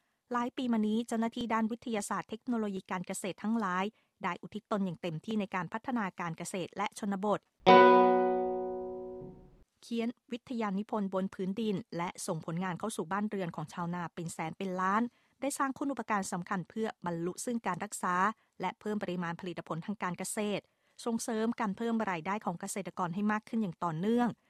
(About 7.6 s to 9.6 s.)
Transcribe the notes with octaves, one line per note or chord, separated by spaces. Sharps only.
F#3 B3 B4